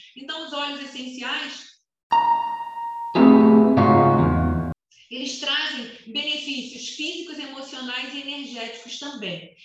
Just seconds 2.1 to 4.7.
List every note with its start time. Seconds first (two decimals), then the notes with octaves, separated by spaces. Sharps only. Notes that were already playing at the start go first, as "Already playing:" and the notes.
2.12 A#5
3.15 A3 B3 C4 E4 G4 G#4
3.77 G#2 C#3 C#4 D#4 F4 F#4
4.19 E2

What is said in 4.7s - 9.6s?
eles trazem benefícios físicos, emocionais e energéticos também.